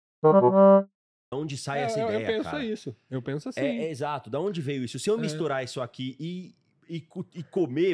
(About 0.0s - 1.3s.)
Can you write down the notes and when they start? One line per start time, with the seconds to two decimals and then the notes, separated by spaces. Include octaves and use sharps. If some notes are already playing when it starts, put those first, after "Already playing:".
0.24 D#3
0.32 G3
0.41 B2
0.49 G3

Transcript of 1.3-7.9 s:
onde sai é, essa eu, ideia, Eu penso cara. isso. Eu penso assim. É, é, exato. Da onde veio isso? Se eu é. misturar isso aqui e e, e, comer,